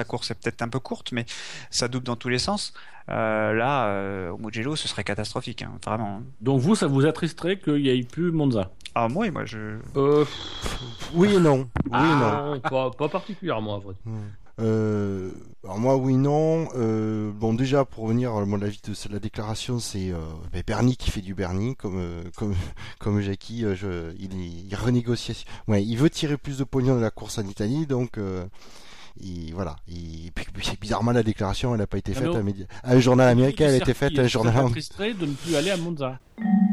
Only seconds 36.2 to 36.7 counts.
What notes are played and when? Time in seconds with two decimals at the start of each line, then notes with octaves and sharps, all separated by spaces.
36.38 A3
36.42 G3
36.45 F#3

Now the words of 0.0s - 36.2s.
La course est peut-être un peu courte, mais ça double dans tous les sens. Euh, là euh, au Mugello ce serait catastrophique, hein, vraiment. Donc vous, ça vous attristerait qu'il y ait plus Monza? Ah moi moi je Euh, Oui et non. Oui et non. non, pas, pas particulièrement, à vrai dire. Euh, alors moi oui non. Euh, bon déjà pour revenir à mon avis de la déclaration c'est euh, ben, Bernie qui fait du Bernie comme euh, comme comme Jackie euh, je, il, il renégocie. Ouais il veut tirer plus de pognon de la course en Italie donc euh, il, voilà. Il, bizarrement la déclaration elle a pas été Ah faite à, un média- à un journal américain elle a été faite à un journal t'attristerait de ne plus aller à Monza,